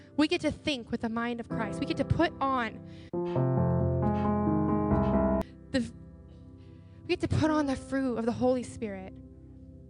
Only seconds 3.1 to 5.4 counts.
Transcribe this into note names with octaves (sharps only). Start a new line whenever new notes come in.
F3
C3
F2
F2
G#3
G#3
D#3
G#3
C2
C2